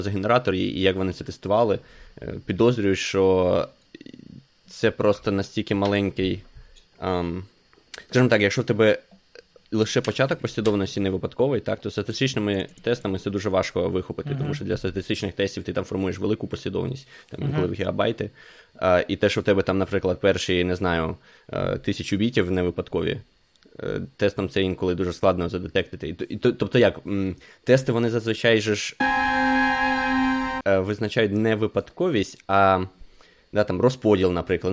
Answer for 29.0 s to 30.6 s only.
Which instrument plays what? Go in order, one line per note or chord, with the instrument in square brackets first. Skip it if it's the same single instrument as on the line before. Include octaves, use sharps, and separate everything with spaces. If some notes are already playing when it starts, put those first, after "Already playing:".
[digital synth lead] C4 [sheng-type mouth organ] C5 G5 A#5 [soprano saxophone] G#5